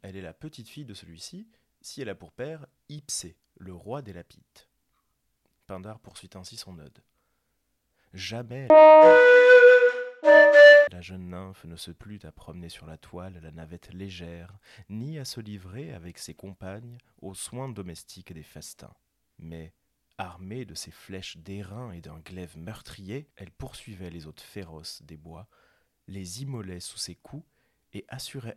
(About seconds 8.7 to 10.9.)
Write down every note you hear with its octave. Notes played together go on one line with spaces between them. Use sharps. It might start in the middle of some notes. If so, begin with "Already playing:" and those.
Already playing: D#4
B4
D#4 D5
D5